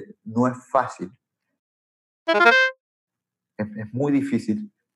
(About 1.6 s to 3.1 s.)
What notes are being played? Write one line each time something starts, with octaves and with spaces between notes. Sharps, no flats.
E4
G#3
F4
A#3
C5